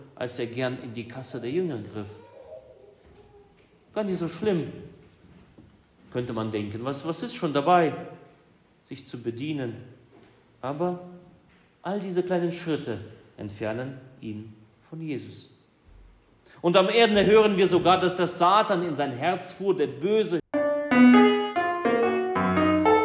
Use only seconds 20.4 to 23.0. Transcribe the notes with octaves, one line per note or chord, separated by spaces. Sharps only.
D4
B3
G#4
F4
A#3
F#4
F#2
D#4
A4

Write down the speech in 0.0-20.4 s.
als er gern in die Kasse der Jünger griff. Gar nicht so schlimm, könnte man denken. Was, was ist schon dabei? sich zu bedienen. Aber all diese kleinen Schritte entfernen ihn von Jesus. Und am Ende hören wir sogar, dass der Satan in sein Herz fuhr, der Böse